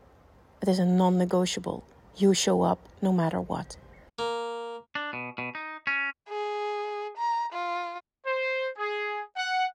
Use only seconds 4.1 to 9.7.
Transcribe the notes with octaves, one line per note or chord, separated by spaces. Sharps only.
A#3
D4
B2
B2
D#4
C#4
G#4
A#5
F4
C5
G#4
F#5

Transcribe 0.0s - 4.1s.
Het is een non-negotiable. You show up no matter what.